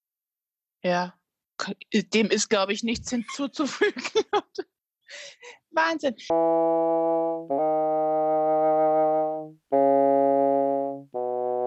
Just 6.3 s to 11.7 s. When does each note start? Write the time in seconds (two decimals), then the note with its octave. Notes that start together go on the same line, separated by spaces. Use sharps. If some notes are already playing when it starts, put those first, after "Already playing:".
Already playing: E3
7.50 C#3
7.58 D#3
9.72 C#3
11.15 B2